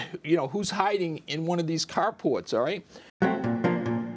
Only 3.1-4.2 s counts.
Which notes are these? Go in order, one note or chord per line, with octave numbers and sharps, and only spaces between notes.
F#3 A3 C4
A#2
F3 A#3 D4
A#2